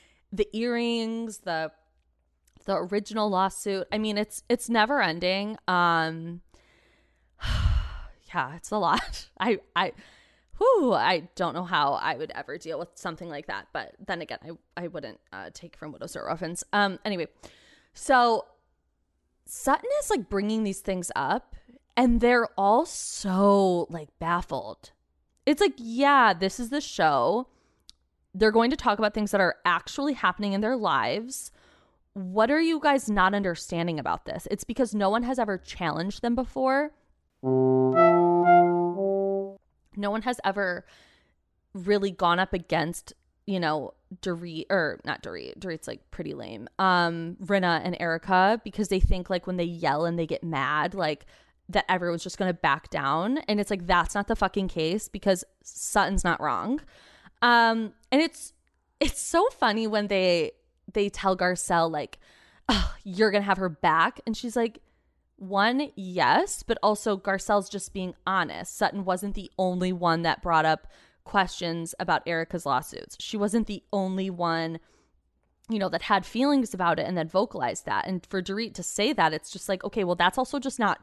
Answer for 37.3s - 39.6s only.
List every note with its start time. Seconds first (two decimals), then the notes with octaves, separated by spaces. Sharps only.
37.44 C3
37.95 F3 E5
38.44 F3 F5
38.95 G3